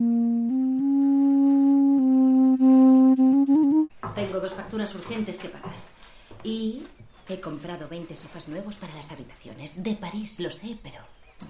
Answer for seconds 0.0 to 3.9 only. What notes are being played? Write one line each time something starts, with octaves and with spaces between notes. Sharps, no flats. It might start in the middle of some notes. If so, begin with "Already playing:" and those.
Already playing: A#3
C4
C#4
C4
C4
C4
C#4
C#4
D#4
C#4
D#4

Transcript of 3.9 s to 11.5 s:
Tengo dos facturas urgentes que pagar. Y he comprado 20 sofás nuevos para las habitaciones. De París, lo sé, pero...